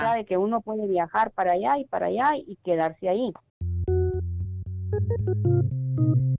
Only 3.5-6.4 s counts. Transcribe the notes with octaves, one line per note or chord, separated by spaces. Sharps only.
F2
F2 F#4
F2
F#2
F#2
G#2 G#4
A#4
G#2
F#4
C3 F4
C3
A#2 D#4